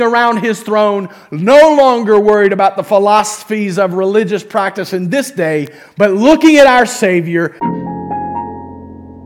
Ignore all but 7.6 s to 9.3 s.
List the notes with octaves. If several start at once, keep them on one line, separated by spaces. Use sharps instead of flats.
F1 F2 C#3 F3 A#5
G#5
G#5
A#5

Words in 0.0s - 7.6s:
around his throne, no longer worried about the philosophies of religious practice in this day, but looking at our Savior